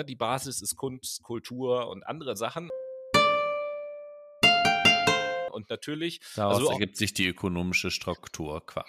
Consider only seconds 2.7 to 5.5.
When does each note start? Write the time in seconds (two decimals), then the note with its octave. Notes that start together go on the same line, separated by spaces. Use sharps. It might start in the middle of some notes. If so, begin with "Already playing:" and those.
Already playing: C5
3.14 D5
4.43 F5
4.65 G5
4.85 F5
5.07 C5